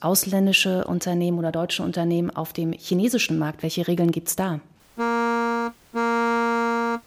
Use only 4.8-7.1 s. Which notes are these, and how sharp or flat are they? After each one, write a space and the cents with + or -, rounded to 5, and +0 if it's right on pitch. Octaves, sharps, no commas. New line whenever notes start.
A#3 +5
A#3 +0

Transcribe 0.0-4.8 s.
Ausländische Unternehmen oder deutsche Unternehmen auf dem chinesischen Markt, welche Regeln gibt es da?